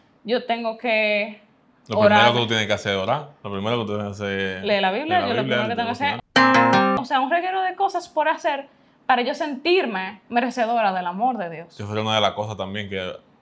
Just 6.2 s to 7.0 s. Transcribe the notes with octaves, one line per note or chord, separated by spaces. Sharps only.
A#2 C4
A#2
G3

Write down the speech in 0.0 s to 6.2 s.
yo tengo que lo primero que tú tienes que hacer es orar. Lo primero que tú tienes que hacer es... Leer la Biblia. yo lo primero que tengo que hacer...